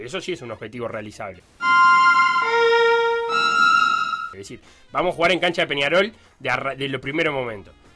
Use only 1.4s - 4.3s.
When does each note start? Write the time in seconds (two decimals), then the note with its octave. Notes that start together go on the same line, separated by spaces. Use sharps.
1.61 C6 F6
2.45 A#4
3.30 E6 F6